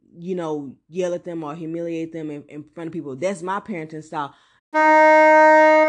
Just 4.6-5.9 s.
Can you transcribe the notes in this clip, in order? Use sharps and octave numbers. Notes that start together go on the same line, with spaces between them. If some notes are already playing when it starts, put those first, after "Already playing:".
D#4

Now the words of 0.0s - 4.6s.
you know, yell at them or humiliate them in, in front of people. That's my parenting style.